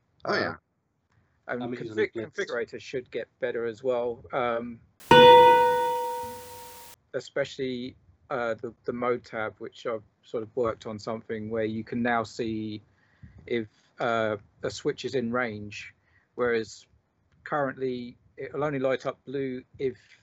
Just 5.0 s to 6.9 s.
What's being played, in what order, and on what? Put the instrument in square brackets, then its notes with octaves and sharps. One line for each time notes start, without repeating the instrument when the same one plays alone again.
[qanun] B4 [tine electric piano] A#5